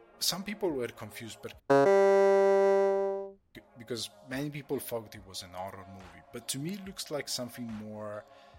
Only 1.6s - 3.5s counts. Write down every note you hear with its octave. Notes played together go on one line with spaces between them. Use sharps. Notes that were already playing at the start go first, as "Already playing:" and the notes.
C#3
G3